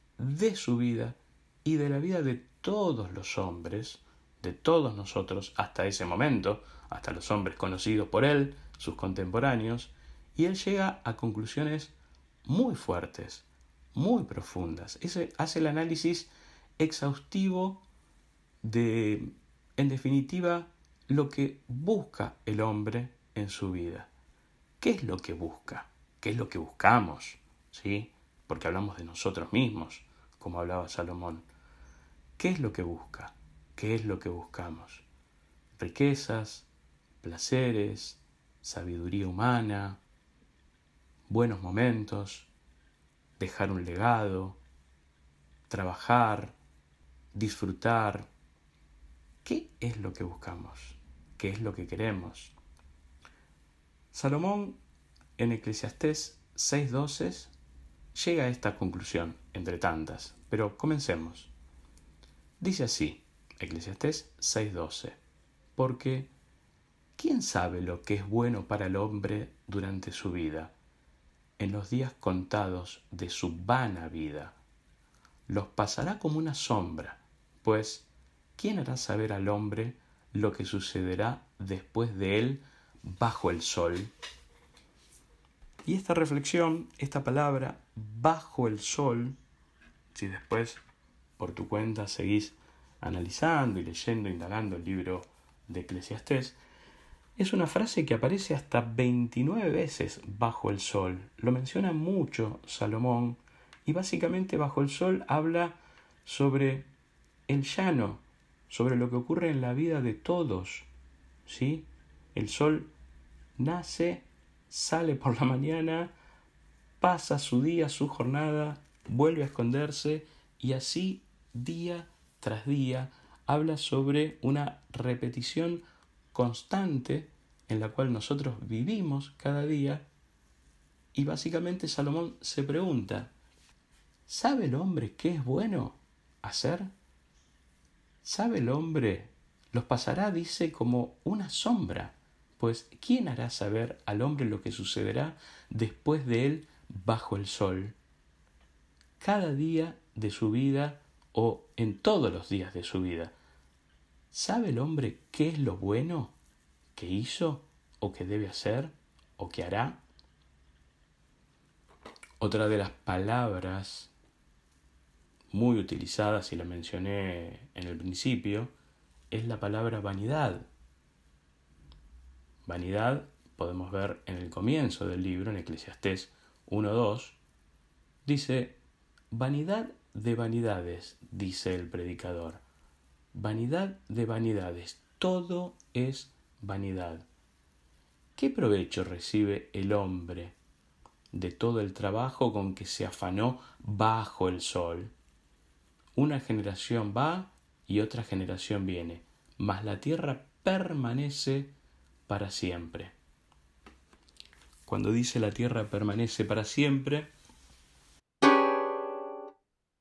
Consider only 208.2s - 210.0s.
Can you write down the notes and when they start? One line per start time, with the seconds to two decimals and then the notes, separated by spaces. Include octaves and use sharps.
208.42 C#4 D4 G4 G#4 B4 C#5